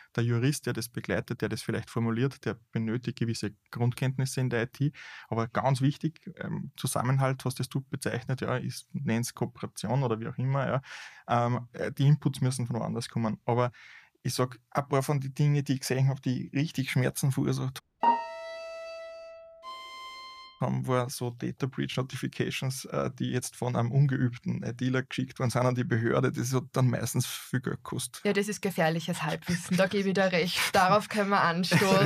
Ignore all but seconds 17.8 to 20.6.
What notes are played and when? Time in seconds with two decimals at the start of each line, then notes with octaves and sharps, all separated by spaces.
18.03 E5 A#5
19.65 C6